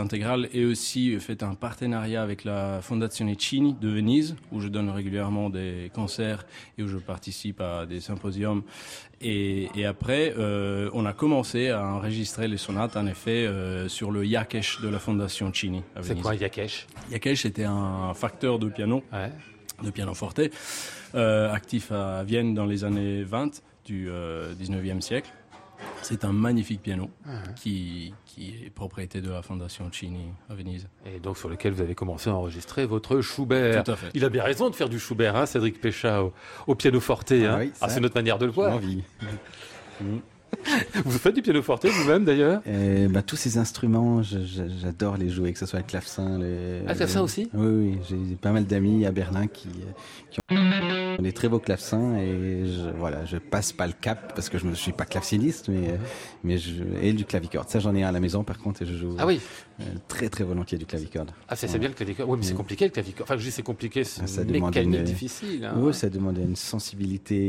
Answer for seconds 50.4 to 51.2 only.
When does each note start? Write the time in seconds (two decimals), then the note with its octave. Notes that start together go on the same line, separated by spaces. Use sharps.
50.51 F#3
50.56 G3
50.62 F#3
50.71 G3
50.81 F3
50.90 F#3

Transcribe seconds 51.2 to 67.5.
ont des très beaux clavecins et je, voilà, je passe pas le cap parce que je ne suis pas claveciniste, mais, euh, mais je, et du clavicorde. Ça, j'en ai un à la maison par contre et je joue Ah oui. Euh, très très volontiers du clavicorde. Ah, c'est bien le clavicorde. Oui, mais c'est Mm. compliqué le clavicorde. Enfin, je dis c'est compliqué, c'est Ah, ça une demande mécanique une- difficile. Hein. Oui, ça demande une sensibilité,